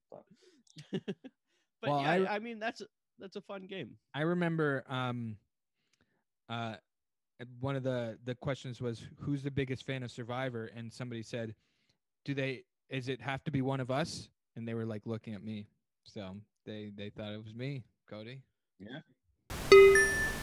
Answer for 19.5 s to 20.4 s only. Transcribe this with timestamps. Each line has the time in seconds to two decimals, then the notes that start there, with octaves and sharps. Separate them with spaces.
19.72 G4
19.95 A6